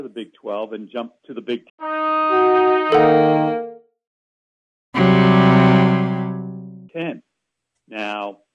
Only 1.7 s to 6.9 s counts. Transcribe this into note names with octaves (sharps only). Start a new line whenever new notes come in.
D#4
F#4
D#3 A#3 A4 F#5
C3 F#3 G3